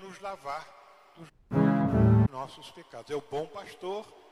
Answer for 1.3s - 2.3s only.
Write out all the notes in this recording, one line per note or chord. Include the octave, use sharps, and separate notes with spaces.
C#3 E3 G#3
D#2 A2 G3 A3